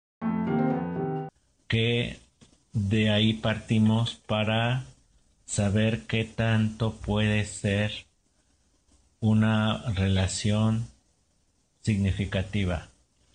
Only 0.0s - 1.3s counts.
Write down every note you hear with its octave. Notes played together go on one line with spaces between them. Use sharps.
F2 A3
C3 D#3 A#3
C4
F2 B3
C3 D#3